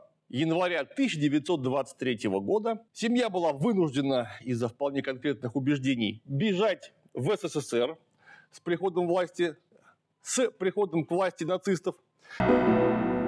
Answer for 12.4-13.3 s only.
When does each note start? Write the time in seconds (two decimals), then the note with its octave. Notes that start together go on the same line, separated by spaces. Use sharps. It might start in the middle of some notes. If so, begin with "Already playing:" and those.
Already playing: B1 F#3 E5
12.49 B3
12.67 A2